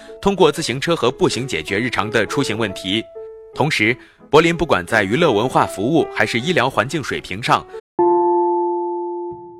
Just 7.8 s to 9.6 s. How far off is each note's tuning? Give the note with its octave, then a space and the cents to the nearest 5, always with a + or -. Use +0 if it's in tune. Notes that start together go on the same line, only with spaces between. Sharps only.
F4 +0 A5 -5